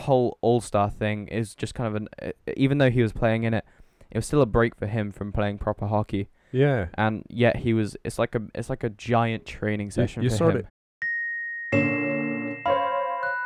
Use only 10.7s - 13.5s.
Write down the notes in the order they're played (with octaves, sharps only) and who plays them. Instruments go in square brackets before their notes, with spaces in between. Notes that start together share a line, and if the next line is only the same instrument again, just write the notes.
[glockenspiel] A#6
[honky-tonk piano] A#2 D3 C#4 [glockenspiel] C7 E7
[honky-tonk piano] C5 C#5 F5 [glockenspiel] B5
[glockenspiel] F#6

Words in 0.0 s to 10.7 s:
whole All Star thing is just kind of an. Uh, even though he was playing in it, it was still a break for him from playing proper hockey. Yeah. And yet he was. It's like a it's like a giant training session you for sort him. of